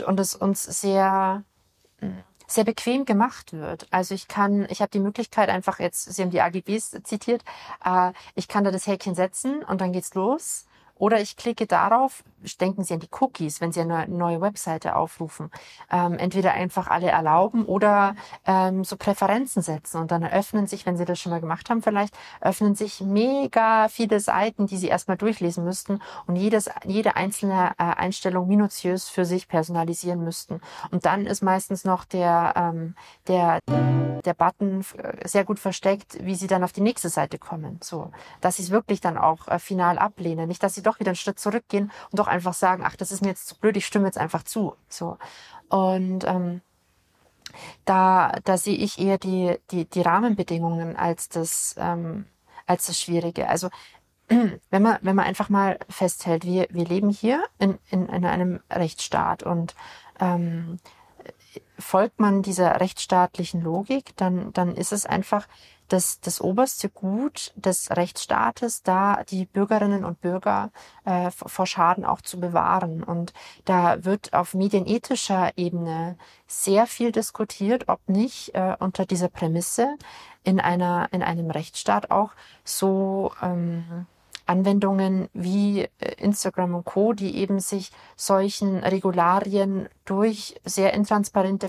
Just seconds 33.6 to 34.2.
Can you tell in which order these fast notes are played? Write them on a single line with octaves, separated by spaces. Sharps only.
C3 D4 B3 E4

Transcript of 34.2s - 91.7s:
der Button sehr gut versteckt, wie Sie dann auf die nächste Seite kommen. So, dass Sie es wirklich dann auch äh, final ablehnen. Nicht, dass Sie doch wieder einen Schritt zurückgehen und doch einfach sagen, ach, das ist mir jetzt zu blöd, ich stimme jetzt einfach zu. So. Und ähm, da, da sehe ich eher die, die, die Rahmenbedingungen als das, ähm, als das Schwierige. Also wenn man, wenn man einfach mal festhält, wir, wir leben hier in, in, in einem Rechtsstaat und ähm, folgt man dieser rechtsstaatlichen Logik, dann, dann ist es einfach das, das oberste Gut des Rechtsstaates, da die Bürgerinnen und Bürger äh, vor Schaden auch zu bewahren. Und da wird auf medienethischer Ebene sehr viel diskutiert, ob nicht äh, unter dieser Prämisse in einer in einem Rechtsstaat auch so ähm, Anwendungen wie äh, Instagram und Co, die eben sich solchen Regularien durch sehr intransparente